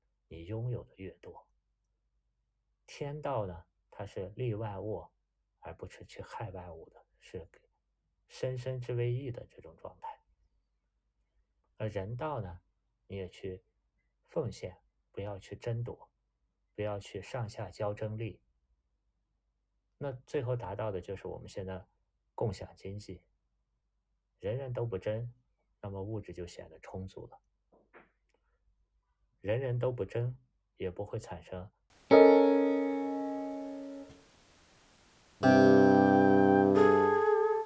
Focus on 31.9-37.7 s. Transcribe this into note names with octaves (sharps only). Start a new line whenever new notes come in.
C#4 A4 A#4 D#5
G2 C3 G5
G#4 A4